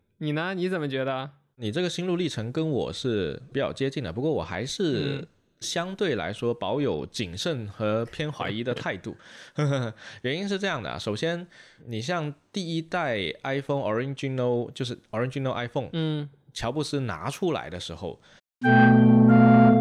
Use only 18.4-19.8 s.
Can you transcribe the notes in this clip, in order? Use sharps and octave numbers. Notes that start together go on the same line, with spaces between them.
B2 A3 G5
F5